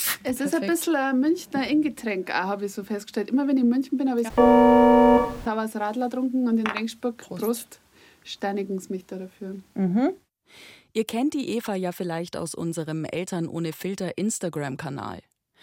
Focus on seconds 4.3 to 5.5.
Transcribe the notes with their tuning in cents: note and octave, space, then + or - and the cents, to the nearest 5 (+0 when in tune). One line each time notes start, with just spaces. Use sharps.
B3 +0 A#4 +0 D5 -35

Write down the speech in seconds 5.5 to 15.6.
saures Radler getrunken und in Regensburg Prost. Prost steinigen sie mich da dafür. Mhm. Ihr kennt die Eva ja vielleicht aus unserem Eltern ohne Filter Instagram-Kanal.